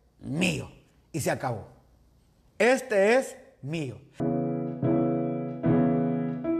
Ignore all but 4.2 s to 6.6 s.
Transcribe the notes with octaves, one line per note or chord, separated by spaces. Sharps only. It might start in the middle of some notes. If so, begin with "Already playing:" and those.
Already playing: C#3 E3 B3 E4
C#3 E3 B3 E4
C#3 E3 B3 E4
E4